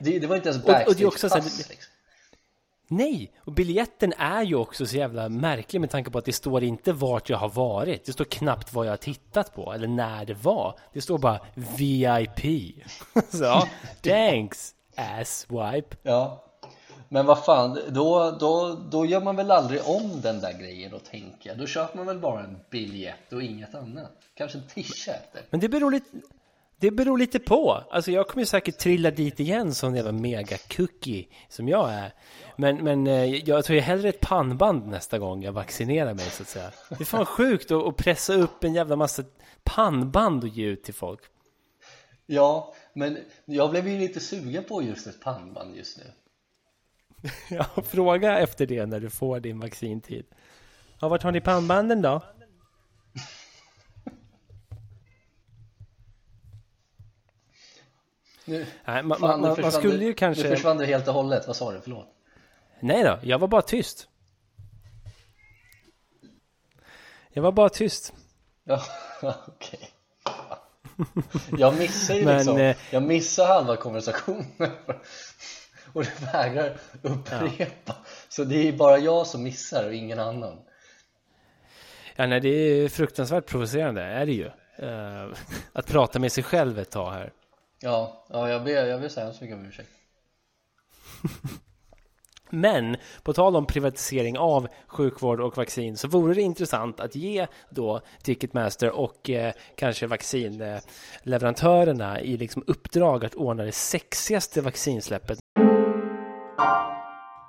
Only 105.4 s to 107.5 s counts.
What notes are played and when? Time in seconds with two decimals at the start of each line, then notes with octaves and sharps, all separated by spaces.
105.56 G#3 A3 C4 A4
106.58 F5 G5 A#5 C6 D6 F6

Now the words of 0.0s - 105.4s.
Det, det var inte ens Och- och det är också så här- pass liksom. Nej, och biljetten är ju också så jävla märklig med tanke på att det står inte vart jag har varit. Det står knappt vad jag har tittat på eller när det var. Det står bara VIP. så thanks asswipe. Ja Men vad fan, då, då, då gör man väl aldrig om den där grejen då tänker Då köper man väl bara en biljett och inget annat Kanske en t-shirt Men det beror lite... Det beror lite på. Alltså jag kommer säkert trilla dit igen som jävla mega-cookie som jag är. Men, men eh, jag tar ju hellre ett pannband nästa gång jag vaccinerar mig så att säga. Det är fan sjukt att, att pressa upp en jävla massa pannband och ge ut till folk. Ja, men jag blev ju lite sugen på just ett pannband just nu Ja, fråga efter det när du får din vaccintid. Ja, vart har ni pannbanden då? Nu, Nej, man, fan, man, man försvann skulle du- ju kanske... Nu försvann du helt och hållet, vad sa du? Förlåt. Nej då, jag var bara tyst. Jag var bara tyst. Ja, okej. Jag missar ju Men, liksom, eh, jag missar halva konversationen och du vägrar upprepa. Så det är bara jag som missar och ingen annan. Ja, nej, det är fruktansvärt provocerande, är det ju. Eh, att prata med sig själv ett tag här. Ja, ja jag ber, jag ber så hemskt mycket om ursäkt. Men på tal om privatisering av sjukvård och vaccin så vore det intressant att ge då Ticketmaster och eh, kanske vaccinleverantörerna i liksom uppdrag att ordna det sexigaste vaccinsläppet